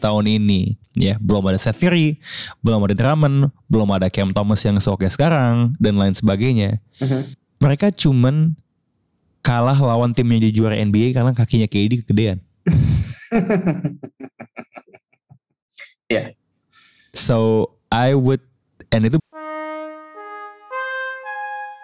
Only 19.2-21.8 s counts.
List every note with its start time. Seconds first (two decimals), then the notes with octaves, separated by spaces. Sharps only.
19.35 D#4
20.16 G#4
20.72 C5
21.25 G#5